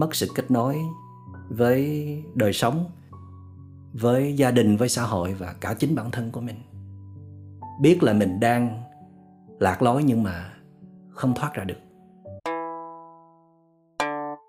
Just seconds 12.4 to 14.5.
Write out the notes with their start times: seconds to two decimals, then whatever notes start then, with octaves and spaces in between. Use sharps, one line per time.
12.46 E3
14.00 D3